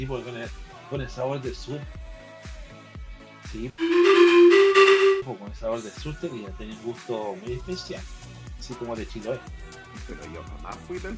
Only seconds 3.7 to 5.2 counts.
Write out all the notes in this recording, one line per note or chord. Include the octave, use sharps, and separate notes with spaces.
E4
F4
G4
F4
F4
G4
G4
G4
G4